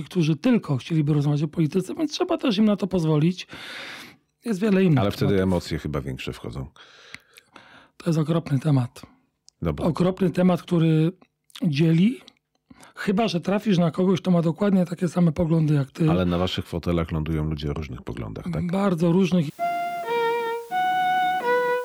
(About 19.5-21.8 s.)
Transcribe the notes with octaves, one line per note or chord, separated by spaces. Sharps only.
F5
A#4
F#5
B4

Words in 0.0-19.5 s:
którzy tylko chcieliby rozmawiać o polityce, więc trzeba też im na to pozwolić. Jest wiele innych. Ale wtedy tematów. emocje chyba większe wchodzą. To jest okropny temat. Dobra. okropny temat, który dzieli. Chyba, że trafisz na kogoś, kto ma dokładnie takie same poglądy jak ty. Ale na waszych fotelach lądują ludzie o różnych poglądach, tak? Bardzo różnych